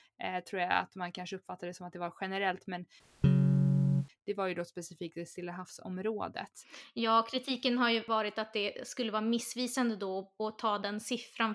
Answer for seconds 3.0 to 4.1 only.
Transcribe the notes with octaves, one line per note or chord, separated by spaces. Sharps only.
C#3 F#3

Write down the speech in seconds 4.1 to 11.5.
det var ju då specifikt i Stilla havsområdet. Ja, kritiken har ju varit att det skulle vara missvisande då att ta den siffran